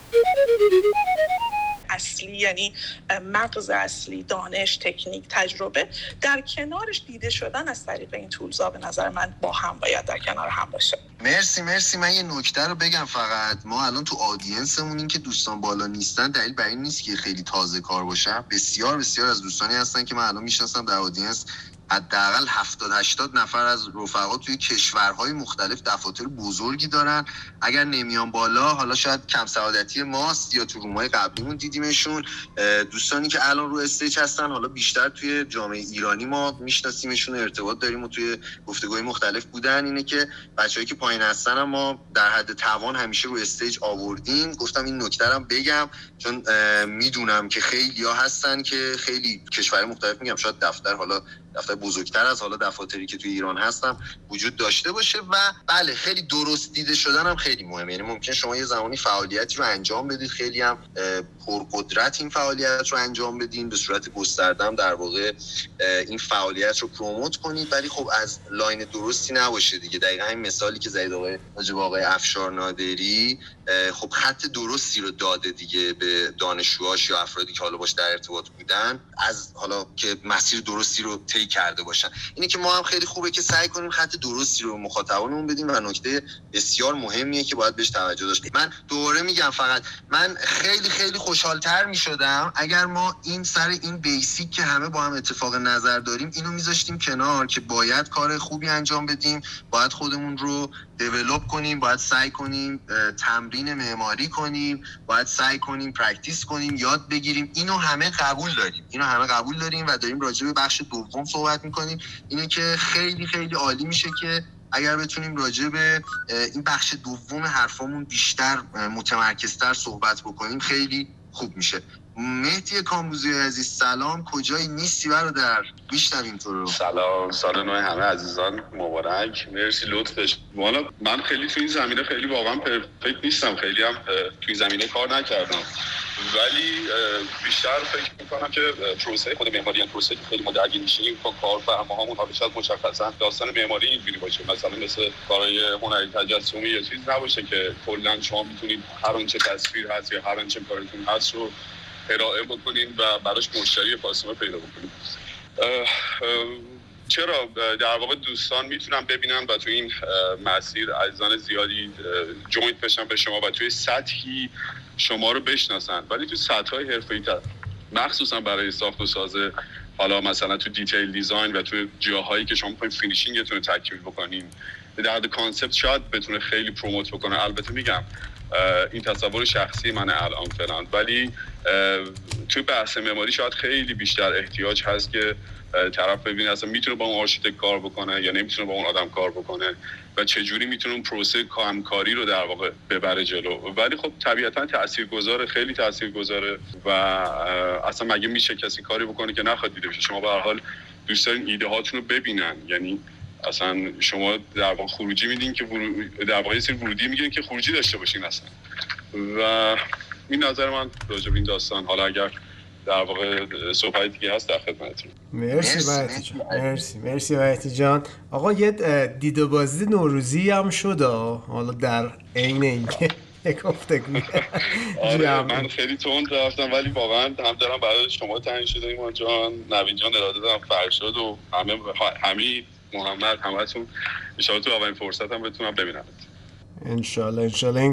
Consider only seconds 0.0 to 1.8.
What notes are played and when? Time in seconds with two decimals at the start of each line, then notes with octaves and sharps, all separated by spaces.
0.13 A#4
0.25 F#5
0.36 C#5
0.47 A#4
0.59 G#4
0.70 F#4
0.83 G#4
0.94 G#5
1.05 F#5
1.17 D#5
1.28 F#5
1.39 A#5
1.51 G#5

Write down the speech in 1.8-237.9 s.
اصلی یعنی مغز اصلی دانش تکنیک تجربه. در کنارش دیده شدن از طریق این تولزا به نظر من با هم باید در کنار هم باشه. مرسی مرسی. من یه نکته رو بگم فقط. ما الان تو آدینسمون این که دوستان بالا نیستن دلیل بر این نیست که خیلی تازه کار باشم بسیار بسیار از دوستانی هستن که من الان می‌شناسم در آدینس. حداقل 70 80 نفر از رفقا توی کشورهای مختلف دفاتر بزرگی دارن. اگر نمیان بالا حالا شاید کم سعادتی ماست یا تو رومای قبلیمون دیدیمشون. دوستانی که الان رو stage هستن حالا بیشتر توی جامعه ایرانی ما میشناسیمشون ارتباط داریم و توی گفتگوهای مختلف بودن. اینه که بچههایی که پایین هستن ما در حد توان همیشه رو stage آوردیم. گفتم این نکته بگم چون می‌دونم که خیلی هستن که خیلی کشورهای مختلف میگم شاید دفتر حالا دفتر بزرگتر از حالا دفاتری که توی ایران هستم وجود داشته باشه و بله خیلی درست دیده شدن هم خیلی مهمه. یعنی ممکن شما یه زمانی فعالیتی رو انجام بدید خیلی هم پرقدرت این فعالیت رو انجام بدین به صورت گستردم در واقع این فعالیت رو پروموت کنید. ولی خب از لاین درستی نباشه دیگه. دقیقا این مثالی که زید آقای آقای افشار نادری خب خط درستی رو داده دیگه به دانشجوهاش یا افرادی که حالا باش در ارتباط بودن از حالا که مسیر درستی رو طی کرده باشن. اینه که ما هم خیلی خوبه که سعی کنیم خط درستی رو مخاطبانمون بدیم و نکته بسیار مهمیه که باید بهش توجه داشت. من دوباره میگم فقط من خیلی خیلی خوشحالتر می‌شدم اگر ما این سر این basic که همه با هم اتفاق نظر داریم اینو میذاشتیم کنار که باید کار خوبی انجام بدیم باید خودمون رو develop کنیم باید سعی کنیم تمرین معماری کنیم باید سعی کنیم practice کنیم یاد بگیریم. اینو همه قبول داریم. اینو همه قبول داریم و داریم راجع به بخش دوم صحبت می‌کنیم. اینه که خیلی خیلی عالی میشه که اگر بتونیم راجع به این بخش دوم حرفامون بیشتر متمرکزتر صحبت بکنیم خیلی خوب میشه. مهدی کامبوزی عزیز سلام. کجایی؟ نیستی برادر؟ میشنویم تو رو. سلام. سال نو همه عزیزان مبارک. مرسی لطفش. والا من خیلی تو این زمینه خیلی واقعا پرفکت نیستم. خیلی هم تو این زمینه کار نکردم. ولی بیشتر فکر می‌کنم که پروسه خود معماری یعنی پروسه خیلی درگیر میشیم با کار همون حالا شاید مشخصا داستان معماری اینجوری باشه. مثلا مثل کارهای هنری تجسمی یا چیز نباشه که کلا شما می‌تونید هر آنچه تصویر هست یا هر آنچه کارتون هست رو ارائه بکنیم و براش مشتری فاصله پیدا بکنیم. چرا؟ در واقع دوستان می‌تونن ببینن و تو این مسیر عزیزان زیادی join بشن به شما و توی سطحی شما رو بشناسن. ولی تو سطح های حرفه‌ای تر مخصوصا برای ساخت و سازه حالا مثلا تو detail design و تو جاهایی که شما می‌خواین finishing تون رو تکمیل بکنین. در حد concept شاید بتونه خیلی promote بکنه. البته میگم این تصور شخصی من الان فعلا ولی توی بحث معماری شاید خیلی بیشتر احتیاج هست که طرف ببینه اصلا می‌تونه با اون architect کار بکنه یا نمی‌تونه با اون آدم کار بکنه و چجوری می‌تونه اون پروسه همکاری رو در واقع ببره جلو. ولی خب طبیعتا تاثیرگذار خیلی تاثیرگذاره و اصلا مگه میشه کسی کاری بکنه که نخواد دیده بشه؟ شما به هر حال دوست دارین ایده هاتون رو ببینن. یعنی اصلا شما در واقع خروجی میدین که در واقع سری ورودی میگین که خروجی داشته باشین اصلا. و این نظر من راجع به این داستان حالا اگر در واقع صحبت دیگه هست در خدمتتون. مرسی مرسی. مرسی. مهدی جان. آقا یه دیده بازی نوروزی هم شد حالا در عین اینکه گفتگو آره من خیلی تند رفتم ولی واقعا هم دارم برای شما تعیین شده ایمان جان. نوین جان اراده دارم فرشاد و همه حمید محمد همتون. ان تو اولین فرصت هم بتونم ببینم انشالله انشالله این